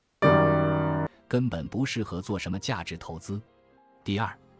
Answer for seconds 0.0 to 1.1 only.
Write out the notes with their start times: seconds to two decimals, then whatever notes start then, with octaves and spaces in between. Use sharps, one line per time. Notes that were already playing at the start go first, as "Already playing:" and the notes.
0.22 F#2 D#3 G3 D5